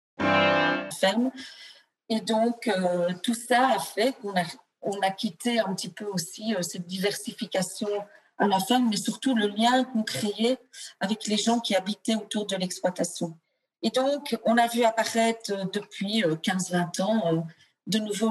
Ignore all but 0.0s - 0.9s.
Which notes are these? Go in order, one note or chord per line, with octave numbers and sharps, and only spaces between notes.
G2 E3 F3 C4 D5